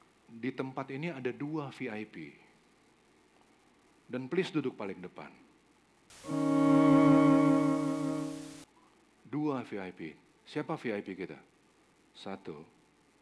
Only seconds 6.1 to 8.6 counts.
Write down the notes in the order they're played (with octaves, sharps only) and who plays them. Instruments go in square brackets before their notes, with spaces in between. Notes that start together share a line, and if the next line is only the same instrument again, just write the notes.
[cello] D#3 C#4